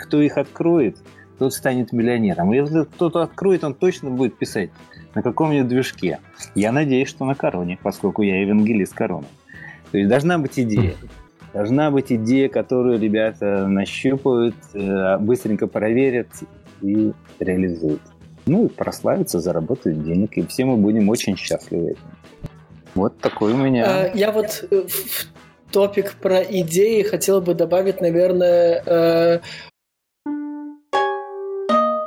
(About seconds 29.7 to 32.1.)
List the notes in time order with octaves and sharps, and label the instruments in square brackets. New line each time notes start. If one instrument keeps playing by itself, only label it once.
[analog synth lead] D4
[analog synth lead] G4 [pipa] C#5 G#5
[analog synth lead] A#3 [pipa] D#5